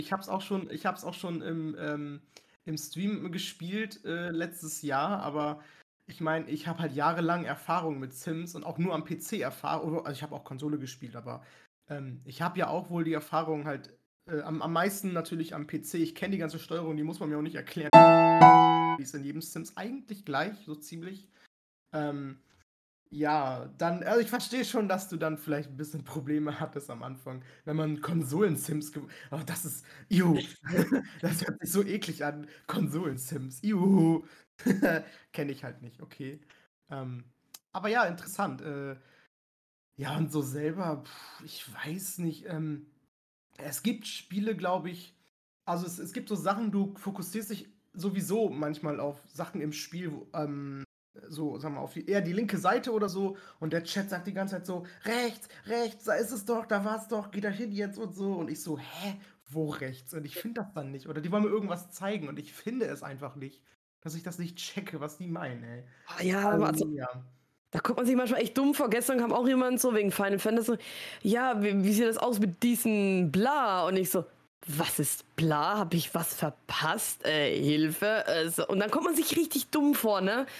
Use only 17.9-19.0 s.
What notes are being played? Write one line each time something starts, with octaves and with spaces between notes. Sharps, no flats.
E3 E5 A5
E3 F#5 B5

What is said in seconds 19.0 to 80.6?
Die ist in jedem Sims eigentlich gleich, so ziemlich. Ähm, ja, dann, also ich verstehe schon, dass du dann vielleicht ein bisschen Probleme hattest am Anfang, wenn man Konsolen-Sims. Aber das ist, juhu, das hört sich so eklig an. Konsolen-Sims, juhu. Kenne ich halt nicht, okay. Ähm, aber ja, interessant. Äh, ja, und so selber, pff, ich weiß nicht. Ähm, es gibt Spiele, glaube ich. Also es, es gibt so Sachen, du fokussierst dich sowieso manchmal auf Sachen im Spiel, ähm, so, sagen wir, auf die, eher die linke Seite oder so. Und der Chat sagt die ganze Zeit so, rechts, rechts, da ist es doch, da war es doch, geh da hin jetzt und so. Und ich so, hä, wo rechts? Und ich finde das dann nicht. Oder die wollen mir irgendwas zeigen und ich finde es einfach nicht dass ich das nicht checke, was die meinen, ey. Ah, ja, aber also, ja. Da kommt man sich manchmal echt dumm vor. Gestern kam auch jemand so wegen Final Fantasy. Ja, wie, wie sieht das aus mit diesen Bla? Und ich so, was ist bla? Hab ich was verpasst? Äh, Hilfe. Also, und dann kommt man sich richtig dumm vor, ne?